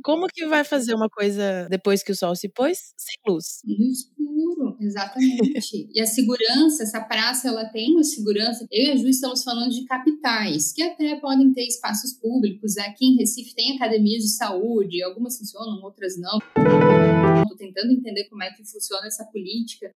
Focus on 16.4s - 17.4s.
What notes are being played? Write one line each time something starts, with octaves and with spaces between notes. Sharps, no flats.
E1 E2 D3 A3 A4
B4
A4
B4
F#2 E3 B3 A4
E3 G4